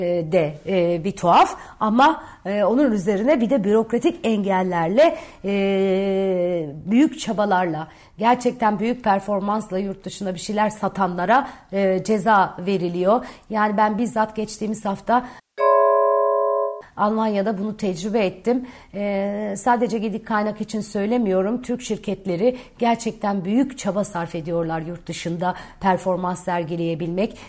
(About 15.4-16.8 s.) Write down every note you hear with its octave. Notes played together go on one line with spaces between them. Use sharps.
G#4 C#5 D5 E5 B5 C6